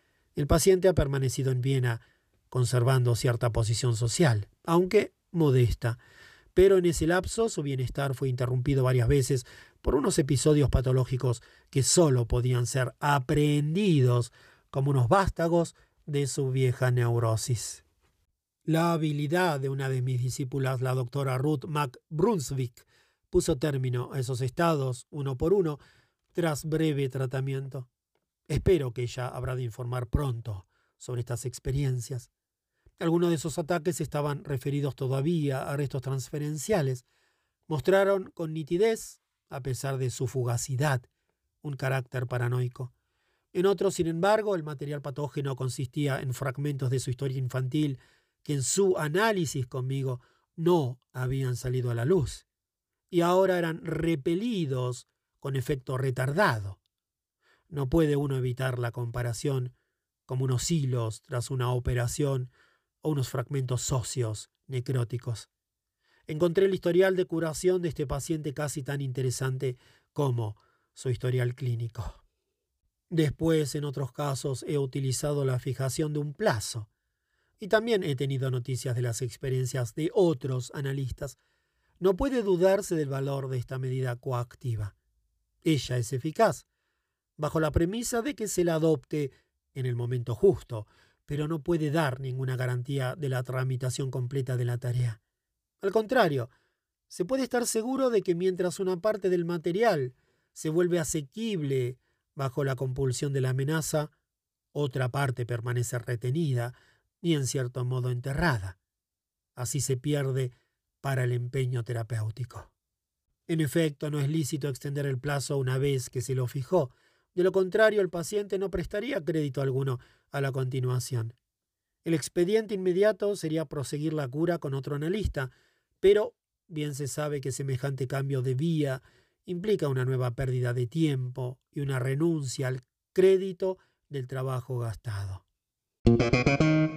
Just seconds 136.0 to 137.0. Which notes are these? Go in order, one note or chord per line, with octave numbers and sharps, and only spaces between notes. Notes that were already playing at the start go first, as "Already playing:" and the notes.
A#2
A#2
B2
C#3
D#3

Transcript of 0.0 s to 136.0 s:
El paciente ha permanecido en Viena, conservando cierta posición social, aunque modesta, pero en ese lapso su bienestar fue interrumpido varias veces por unos episodios patológicos que sólo podían ser aprehendidos como unos vástagos de su vieja neurosis. La habilidad de una de mis discípulas, la doctora Ruth McBrunswick, puso término a esos estados, uno por uno, tras breve tratamiento. Espero que ella habrá de informar pronto sobre estas experiencias. Algunos de esos ataques estaban referidos todavía a restos transferenciales. Mostraron con nitidez, a pesar de su fugacidad, un carácter paranoico. En otros, sin embargo, el material patógeno consistía en fragmentos de su historia infantil que en su análisis conmigo no habían salido a la luz y ahora eran repelidos con efecto retardado. No puede uno evitar la comparación como unos hilos tras una operación o unos fragmentos socios necróticos. Encontré el historial de curación de este paciente casi tan interesante como su historial clínico. Después, en otros casos, he utilizado la fijación de un plazo, y también he tenido noticias de las experiencias de otros analistas. No puede dudarse del valor de esta medida coactiva. Ella es eficaz, bajo la premisa de que se la adopte en el momento justo, pero no puede dar ninguna garantía de la tramitación completa de la tarea. Al contrario, se puede estar seguro de que mientras una parte del material se vuelve asequible bajo la compulsión de la amenaza, otra parte permanece retenida, ni en cierto modo enterrada. Así se pierde para el empeño terapéutico. En efecto, no es lícito extender el plazo una vez que se lo fijó. De lo contrario, el paciente no prestaría crédito alguno a la continuación. El expediente inmediato sería proseguir la cura con otro analista, pero bien se sabe que semejante cambio de vía implica una nueva pérdida de tiempo y una renuncia al crédito del trabajo gastado.